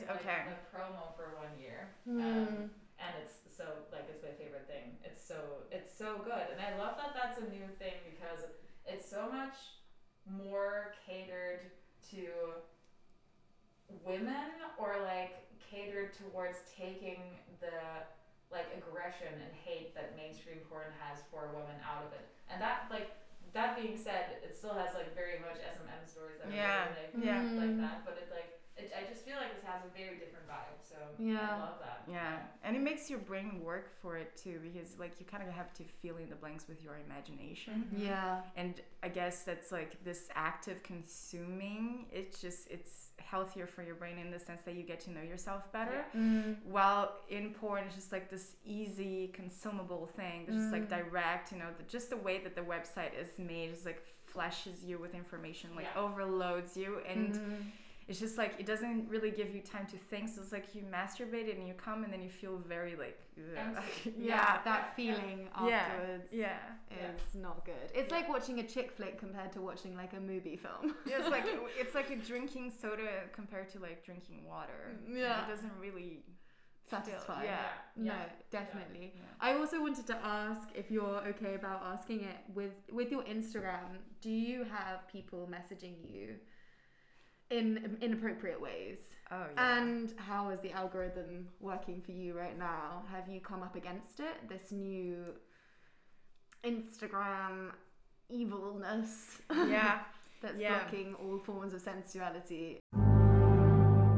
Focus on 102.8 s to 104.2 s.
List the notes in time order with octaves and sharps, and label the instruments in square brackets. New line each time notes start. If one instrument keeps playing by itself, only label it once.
[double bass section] G#1 G3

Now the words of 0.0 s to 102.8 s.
like, Okay. The promo for one year. Mm. Um, and it's so like it's my favorite thing. It's so it's so good, and I love that that's a new thing because it's so much more catered to women or like catered towards taking the like aggression and hate that mainstream porn has for women out of it. And that like that being said, it still has like very much S and M stories that are Yeah, very, like, yeah. like that, but it like it, I just feel like this has a very different vibe. So Yeah. I love that. Yeah, and it makes your brain work for it too because like you kind of have to fill in the blanks with your imagination. Yeah. And I guess that's like this active consuming. It's just it's healthier for your brain in the sense that you get to know yourself better. Yeah. Mm. While in porn, it's just like this easy consumable thing that's just like direct. You know, the, just the way that the website is made is like flashes you with information, like Yeah. overloads you, and Mhm. It's just like it doesn't really give you time to think. So it's like you masturbate and you come and then you feel very like. Empty. Yeah, that feeling yeah, afterwards yeah. is not good. It's like watching a chick flick compared to watching like a movie film. Yeah, it's like it's like a drinking soda compared to like drinking water. Mm, yeah. it doesn't really satisfy Yeah. No, Yeah. definitely. Yeah. I also wanted to ask if you're okay about asking it with with your Instagram. Do you have people messaging you in inappropriate ways? Oh yeah. And how is the algorithm working for you right now? Have you come up against it? This new Instagram evilness yeah. that's Yeah. blocking all forms of sensuality,